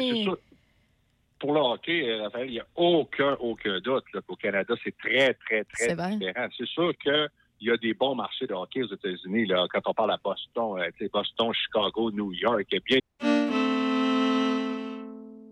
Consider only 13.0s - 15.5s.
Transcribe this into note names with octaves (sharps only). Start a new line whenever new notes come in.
A#3 D4
A3 C4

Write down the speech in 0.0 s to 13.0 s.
ben, c'est sûr. Pour le hockey, euh, Raphaël, il n'y a aucun, aucun doute là, qu'au Canada, c'est très, très, très C'est vrai. différent. C'est sûr que il y a des bons marchés de hockey aux États-Unis. Là, quand on parle à Boston, euh, Boston, Chicago, New York, il y a bien